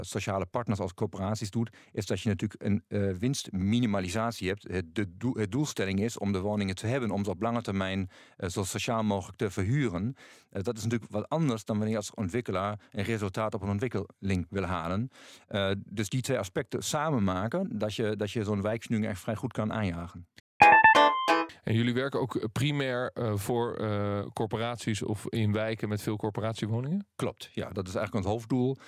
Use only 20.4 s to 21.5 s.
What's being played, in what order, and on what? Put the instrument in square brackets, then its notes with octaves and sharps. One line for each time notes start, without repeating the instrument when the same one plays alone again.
[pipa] C3 E3 G#3 [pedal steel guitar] G#5
[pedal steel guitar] A5
A5
[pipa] B2 A3 D4 [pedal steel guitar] C6
[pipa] E3 A3 E4 G#4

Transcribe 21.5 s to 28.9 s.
En jullie werken ook primair voor corporaties of in wijken met veel corporatiewoningen? Klopt, ja, dat is eigenlijk ons hoofddoel